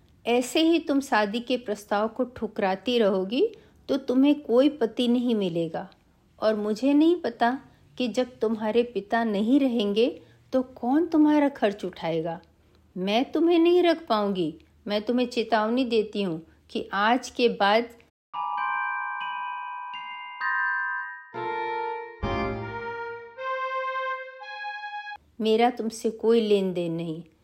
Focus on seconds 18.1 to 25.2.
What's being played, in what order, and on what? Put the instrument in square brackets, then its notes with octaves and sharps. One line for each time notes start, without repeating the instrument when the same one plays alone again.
[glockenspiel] G#5 A#5 B5 D6
C6 G6 D7
B5 D#7 F#7
C7 F7
B5 C6 D#6 G6 A6 A#6
[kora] F4 A4 F5 [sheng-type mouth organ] A#4 [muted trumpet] A5
[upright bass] A2 [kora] C#4 D#4 [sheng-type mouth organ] F4 C6 D6 [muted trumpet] G4
[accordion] A#4
C5
G#5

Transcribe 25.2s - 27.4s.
मेरा तुमसे कोई लेन देन नहीं।